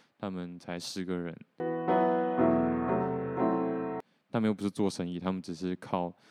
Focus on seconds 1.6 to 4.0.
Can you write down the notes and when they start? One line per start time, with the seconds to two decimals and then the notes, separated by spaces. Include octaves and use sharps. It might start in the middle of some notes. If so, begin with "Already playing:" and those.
Already playing: E3 B3 F#4 B4
1.88 F#3 B3 E4 B4
2.37 E2 B2 F#3 A3 E4
2.88 C3 F#3 A3
3.37 F#3 A3 C4 E4